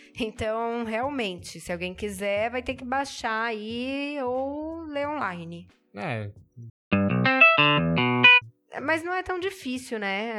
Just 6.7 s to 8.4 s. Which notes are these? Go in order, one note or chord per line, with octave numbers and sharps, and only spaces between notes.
G2
B1
C4
E5
D3
E2
B2
B4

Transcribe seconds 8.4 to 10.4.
Mas não é tão difícil, né?